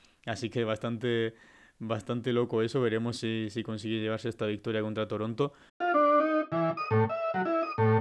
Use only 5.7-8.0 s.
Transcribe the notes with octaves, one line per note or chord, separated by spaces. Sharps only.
F4
D4
D#4
E3
D#6
A2
E5
F#3
E4
D#6
A2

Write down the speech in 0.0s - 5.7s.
Así que bastante, bastante loco eso. Veremos si, consigue llevarse esta victoria contra Toronto.